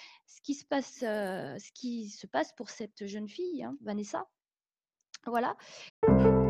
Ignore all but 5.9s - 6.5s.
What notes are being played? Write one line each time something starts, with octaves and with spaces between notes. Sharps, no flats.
A4
C2 C3 G3 C5
A4